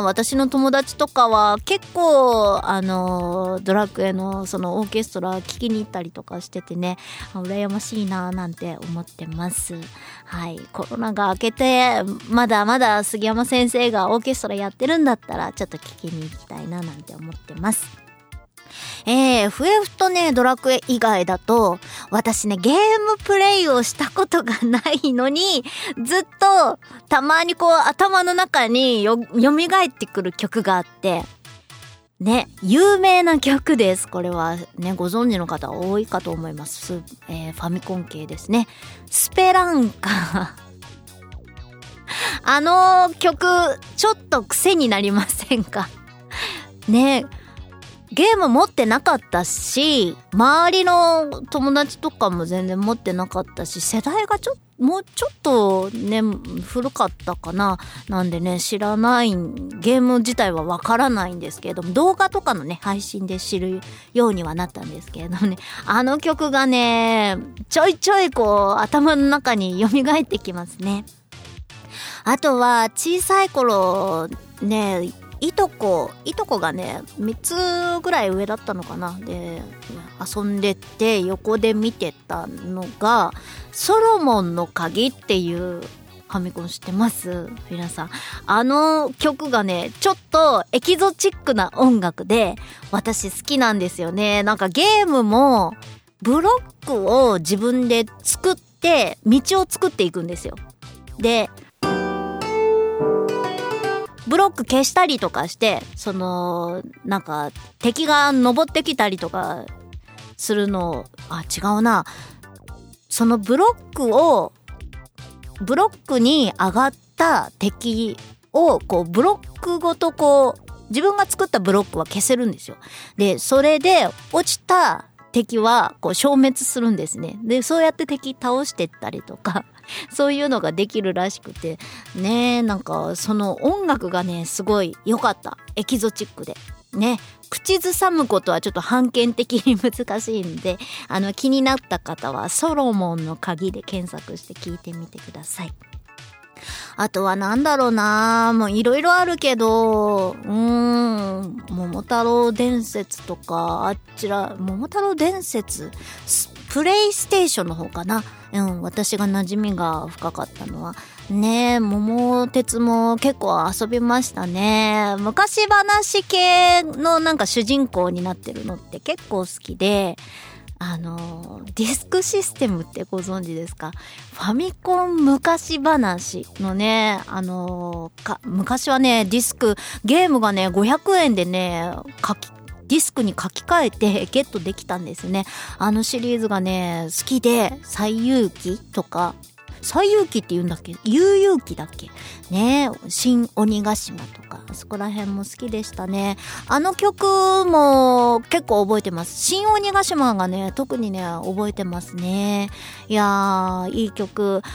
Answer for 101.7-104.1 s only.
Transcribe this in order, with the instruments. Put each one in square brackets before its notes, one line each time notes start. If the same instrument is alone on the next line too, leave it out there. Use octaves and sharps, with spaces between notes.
[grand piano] D#2 D#3 F#3 B3 [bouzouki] G4
[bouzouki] A4
[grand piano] D#3 G3 B3
[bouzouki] B4
F#4
B4
A4
G4